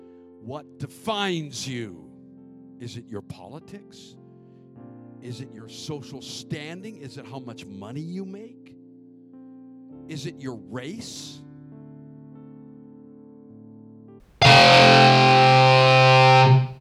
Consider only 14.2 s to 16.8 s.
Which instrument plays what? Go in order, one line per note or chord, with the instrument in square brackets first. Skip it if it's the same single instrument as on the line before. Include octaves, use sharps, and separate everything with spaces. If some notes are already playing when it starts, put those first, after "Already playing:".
[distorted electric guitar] C3 F5